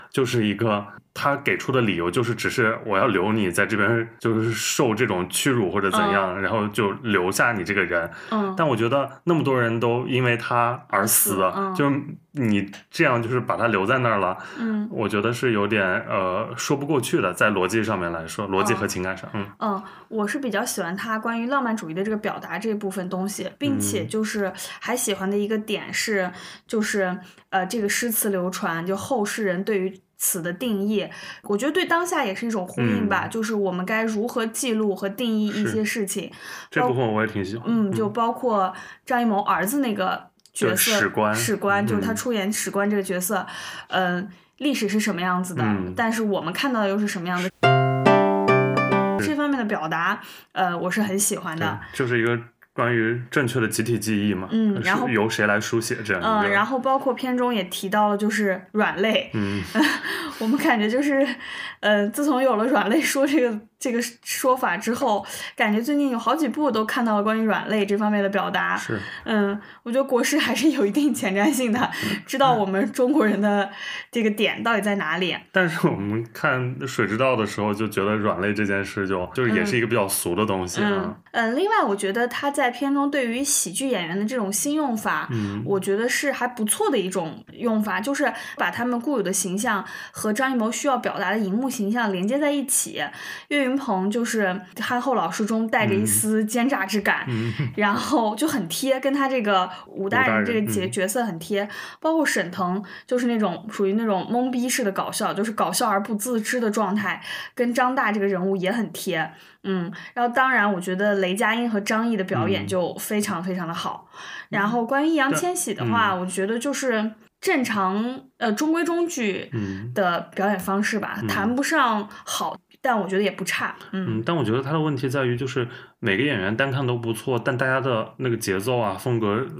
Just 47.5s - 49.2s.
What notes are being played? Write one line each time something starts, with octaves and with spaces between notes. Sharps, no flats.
C3 F5
G3 D4 E5
C3 D5
D5
G3 D4